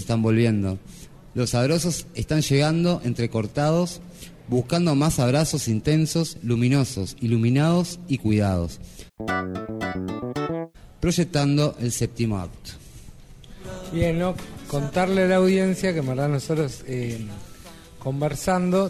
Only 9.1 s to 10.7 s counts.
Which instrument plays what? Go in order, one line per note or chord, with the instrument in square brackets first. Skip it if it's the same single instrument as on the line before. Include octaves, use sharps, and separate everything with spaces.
[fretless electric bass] A2
[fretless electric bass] F#2 [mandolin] E4 D5 F#5
[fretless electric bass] A2 [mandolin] A3
[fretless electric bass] A2
[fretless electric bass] F#2 [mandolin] E4 D5 F#5
[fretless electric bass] F#2
[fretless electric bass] A2 [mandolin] D4
[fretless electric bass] B2
[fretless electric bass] D3 [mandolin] F#4 A4
[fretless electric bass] E3